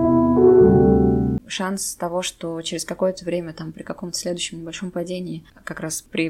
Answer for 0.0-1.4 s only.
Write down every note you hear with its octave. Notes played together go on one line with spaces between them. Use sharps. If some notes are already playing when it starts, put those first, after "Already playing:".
Already playing: E2 C3 E4
F#4 A4
F#4 A4
D2 C3 G3